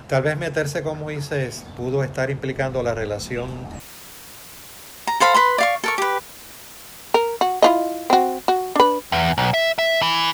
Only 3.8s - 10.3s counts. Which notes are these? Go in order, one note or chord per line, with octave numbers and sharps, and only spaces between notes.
A#5
A4 C5 F5 B5
B4 B5 C6
D5 F5 C#6
A4 A#4 C#6
G4 B4
A#4
F#4
E4 F4 D#5
C4 F#4
F#4
D4 B4
E2
B1
E5
E5
E3